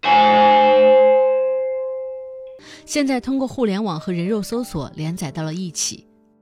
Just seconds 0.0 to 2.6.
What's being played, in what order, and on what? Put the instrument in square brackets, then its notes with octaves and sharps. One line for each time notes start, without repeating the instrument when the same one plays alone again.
[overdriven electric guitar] C5 G#5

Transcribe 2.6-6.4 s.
现在通过互联网和人肉搜索连载到了一起。